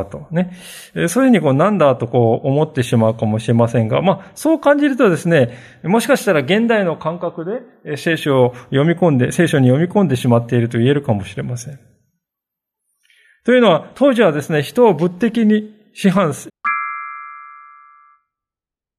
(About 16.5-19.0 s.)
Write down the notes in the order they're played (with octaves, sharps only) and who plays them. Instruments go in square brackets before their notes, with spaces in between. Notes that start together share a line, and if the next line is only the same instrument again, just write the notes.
[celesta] D6 E6 F6 G#6 C7 D7